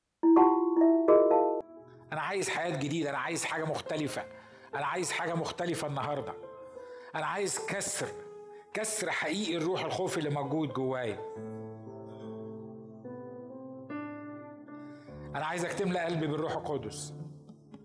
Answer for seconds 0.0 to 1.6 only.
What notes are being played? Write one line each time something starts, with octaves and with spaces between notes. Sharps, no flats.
E4
F4 G4 F#5 A5 C6 C#6
E4 E5
F4 F#4 G#4 A#4 D#5
A#4 F5 A5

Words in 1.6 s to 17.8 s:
أنا عايز حياة جديدة أنا عايز حاجة مختلفة. أنا عايز حاجة مختلفة النهارده. أنا عايز كسر كسر حقيقي الروح الخوف اللي موجود جوايا. أنا عايزك تملى قلبي بالروح القدس.